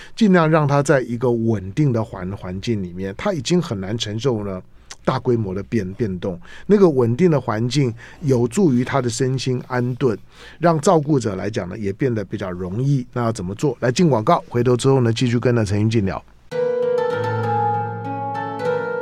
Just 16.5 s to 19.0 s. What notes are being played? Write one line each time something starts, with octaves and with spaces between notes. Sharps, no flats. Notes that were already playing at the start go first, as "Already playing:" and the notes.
A#3 B4
A#3
A4
A2 A#4
A4
F3 G#4
F3
C#4
A3 A4
B4
F3 A#4